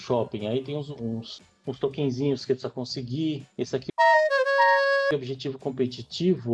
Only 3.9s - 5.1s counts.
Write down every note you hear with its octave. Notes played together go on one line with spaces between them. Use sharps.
E5 A#5
D#5
C#5
C5
C#5
A#5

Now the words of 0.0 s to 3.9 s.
shopping. Aí tem uns, uns, uns tokenzinhos que precisa conseguir. Esse aqui